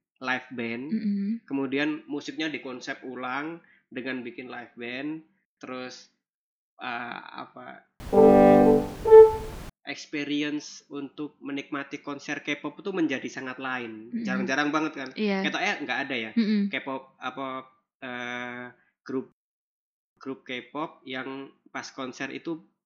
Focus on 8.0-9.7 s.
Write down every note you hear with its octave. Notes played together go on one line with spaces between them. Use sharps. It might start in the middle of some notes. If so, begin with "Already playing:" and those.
D3 G3 B3 A4
A4
A4